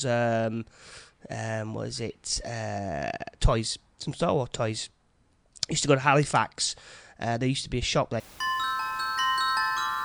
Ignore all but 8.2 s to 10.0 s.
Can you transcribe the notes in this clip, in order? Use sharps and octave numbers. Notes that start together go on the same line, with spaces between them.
C6 A6
E6 G6
A5
E6 G6
C6 A#6
G6
E6
G6
A5 A6
D6 F6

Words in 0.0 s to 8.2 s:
Um, um, what is it? Uh, toys some Star Wars toys. Used to go to Halifax. Uh, there used to be a shop there.